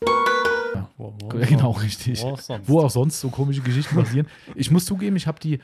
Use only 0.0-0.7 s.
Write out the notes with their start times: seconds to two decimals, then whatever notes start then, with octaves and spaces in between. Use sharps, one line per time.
0.02 A#4
0.07 B4 C#6
0.26 B4
0.45 A#4 B4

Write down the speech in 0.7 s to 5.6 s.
Ja, wo, wo, Genau, wo- richtig. Wo auch sonst. Wo auch sonst so komische Geschichten passieren. Ich muss zugeben, ich habe